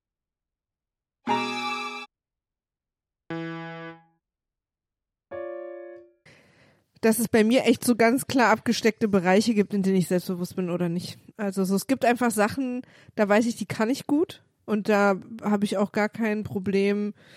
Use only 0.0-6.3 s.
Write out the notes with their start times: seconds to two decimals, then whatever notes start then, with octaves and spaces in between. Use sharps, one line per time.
1.27 B2 G#4 G#5 A#5 D6 E6
3.30 E3
5.31 F4 C#5 D5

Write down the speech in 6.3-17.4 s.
dass es bei mir echt so ganz klar abgesteckte Bereiche gibt, in denen ich selbstbewusst bin oder nicht. Also so, es gibt einfach Sachen, da weiß ich, die kann ich gut und da habe ich auch gar kein Problem,